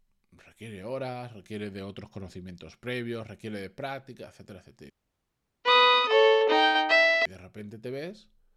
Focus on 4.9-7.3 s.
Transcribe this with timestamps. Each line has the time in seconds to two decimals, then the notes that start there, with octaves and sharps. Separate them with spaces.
5.65 B4 D#6
6.08 A4 C#5
6.49 D#4 G5
6.90 E5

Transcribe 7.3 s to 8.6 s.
Y de repente te ves